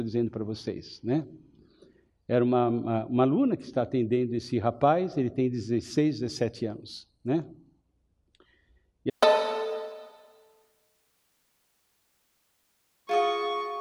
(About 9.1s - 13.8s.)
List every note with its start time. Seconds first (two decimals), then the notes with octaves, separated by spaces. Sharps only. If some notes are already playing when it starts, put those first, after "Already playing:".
9.22 A4 D#5
13.09 F4 F#4 G#4 D#5 C#6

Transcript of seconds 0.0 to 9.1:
dizendo para vocês, né? era uma, uma, uma, aluna que está atendendo esse rapaz, ele tem 16, 17 anos, né? E